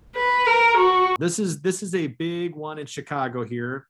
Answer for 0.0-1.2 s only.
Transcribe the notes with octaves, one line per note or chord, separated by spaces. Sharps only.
B4
A#4
F#4